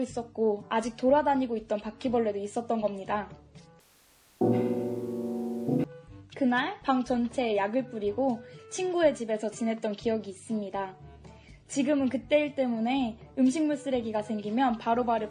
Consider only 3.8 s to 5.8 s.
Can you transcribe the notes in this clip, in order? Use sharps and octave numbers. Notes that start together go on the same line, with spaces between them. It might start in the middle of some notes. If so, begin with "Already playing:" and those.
A#2 F#3 B3 D4
C#3 E3 B3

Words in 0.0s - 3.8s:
있었고, 아직 돌아다니고 있던 바퀴벌레도 있었던 겁니다.